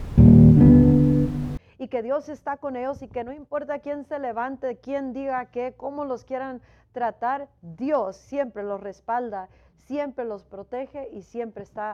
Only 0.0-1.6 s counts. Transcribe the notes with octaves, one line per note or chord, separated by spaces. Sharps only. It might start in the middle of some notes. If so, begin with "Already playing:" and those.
D#2 A#2 D#3 G3
D3 B3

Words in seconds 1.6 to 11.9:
y que Dios está con ellos y que no importa quién se levante, quién diga qué, cómo los quieran tratar, Dios siempre los respalda, siempre los protege y siempre está